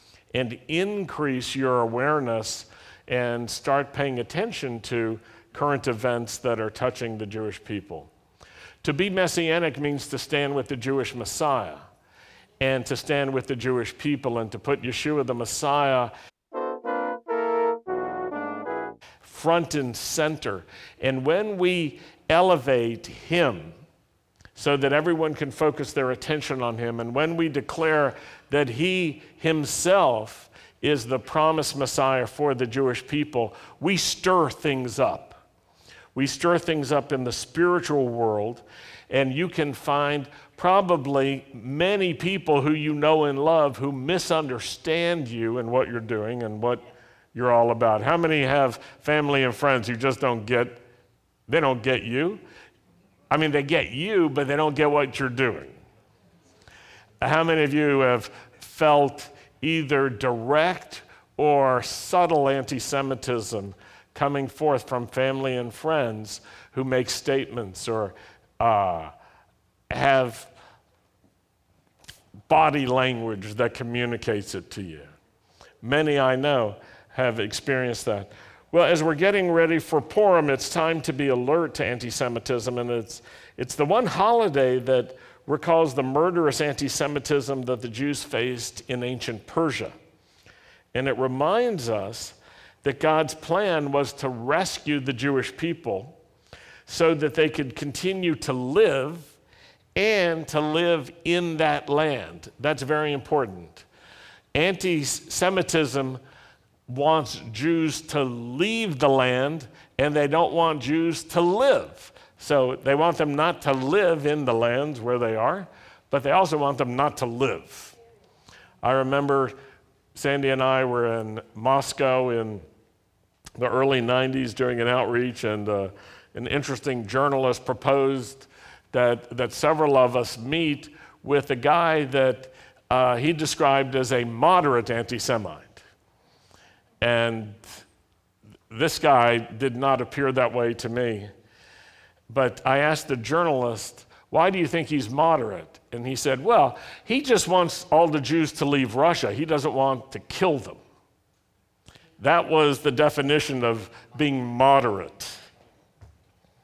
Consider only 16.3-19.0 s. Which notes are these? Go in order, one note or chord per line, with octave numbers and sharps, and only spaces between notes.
B3 D4 E4 F#4 A4 C5
A#3 C4 D4 F4 A#4 B4
A#3 E4 A4 A#4
B1 E2 F4 F#4
G#2 A3 A#3 D4
A#1 E4 F#4 G#4 B4